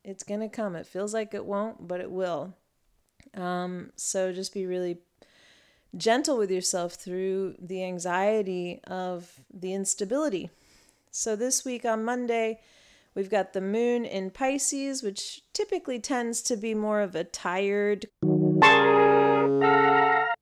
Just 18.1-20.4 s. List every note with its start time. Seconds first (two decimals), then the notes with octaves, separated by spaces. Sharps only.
18.23 D#3 F#3
18.62 C#3 G3 G#4 A#4 A5 C6 C#6
19.61 A4 F5 F#5 A#5